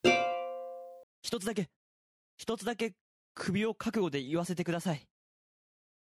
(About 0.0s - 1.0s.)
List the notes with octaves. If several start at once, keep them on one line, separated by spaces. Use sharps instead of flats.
C5 F5 B5 D6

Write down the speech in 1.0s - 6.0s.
一つだけ一つだけ首を覚悟で言わせてください。